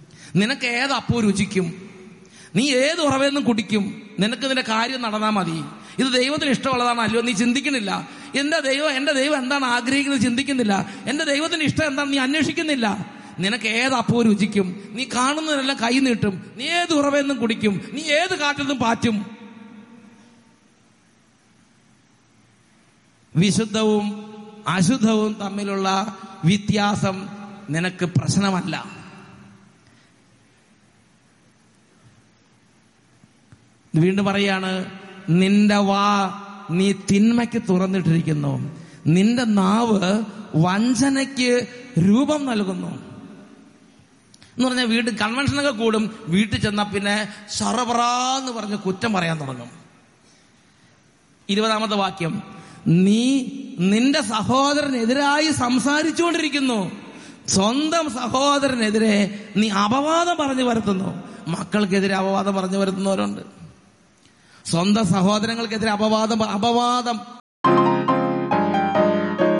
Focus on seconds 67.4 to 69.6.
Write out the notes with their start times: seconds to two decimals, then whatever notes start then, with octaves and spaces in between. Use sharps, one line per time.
67.64 C#3 F3 G#3 C4 F4 C6
67.77 C6
67.86 A#5
68.08 C#3 F3 G#3 C4 F4 C6
68.51 G2 F3 G#3 G#5
68.74 G5
68.95 G2 F3 G#3 D#5
69.38 F3 G#3 D#4 C#5